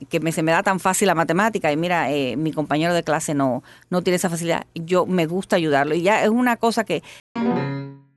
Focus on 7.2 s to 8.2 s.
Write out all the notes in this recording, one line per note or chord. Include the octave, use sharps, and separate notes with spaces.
A#3
G3
B3
F3
C#3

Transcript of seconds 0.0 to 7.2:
me, se me da tan fácil la matemática y mira, eh, mi compañero de clase no, no tiene esa facilidad. Yo me gusta ayudarlo y ya es una cosa que